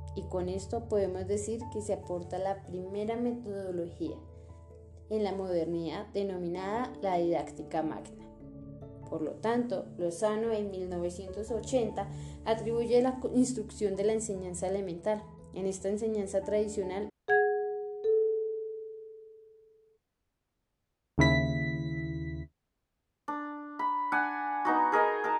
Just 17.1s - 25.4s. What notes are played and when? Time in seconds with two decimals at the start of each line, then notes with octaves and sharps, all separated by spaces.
17.28 G#4 F#5 G#6
18.04 A4
21.18 D#2 C#3 E4 B6
23.28 D4
23.79 B5
24.12 D4 F#5 G#5
24.65 B3 D#4 F#4
24.92 G#4 A#4 D#5 G#5
25.24 A#4 A5